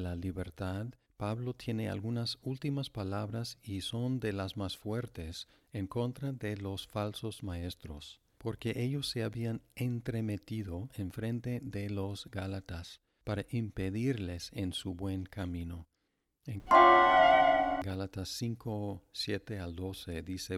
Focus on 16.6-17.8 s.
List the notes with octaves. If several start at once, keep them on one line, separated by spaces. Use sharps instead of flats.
C#4 D4 F4 E5 F#5 G5 C6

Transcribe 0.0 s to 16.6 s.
la libertad, Pablo tiene algunas últimas palabras y son de las más fuertes en contra de los falsos maestros, porque ellos se habían entremetido en frente de los Gálatas para impedirles en su buen camino. En